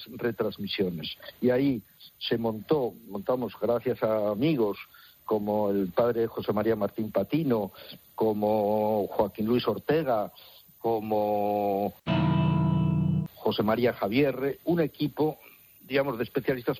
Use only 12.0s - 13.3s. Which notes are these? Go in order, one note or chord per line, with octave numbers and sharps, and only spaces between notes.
C2 F#2 D#3 A#3 E4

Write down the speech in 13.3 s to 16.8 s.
José María Javier, un equipo digamos, de especialistas